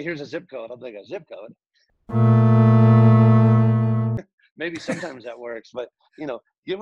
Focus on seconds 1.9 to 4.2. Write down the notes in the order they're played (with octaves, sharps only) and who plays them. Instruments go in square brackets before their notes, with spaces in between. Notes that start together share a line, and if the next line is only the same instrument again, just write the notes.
[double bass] A#2 A3